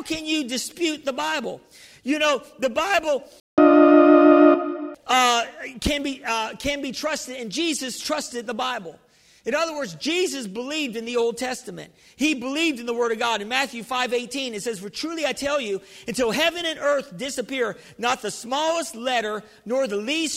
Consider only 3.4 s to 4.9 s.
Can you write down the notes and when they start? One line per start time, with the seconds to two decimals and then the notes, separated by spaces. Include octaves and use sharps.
3.58 D4 F4 D#5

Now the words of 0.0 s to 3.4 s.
can you dispute the Bible? You know, the Bible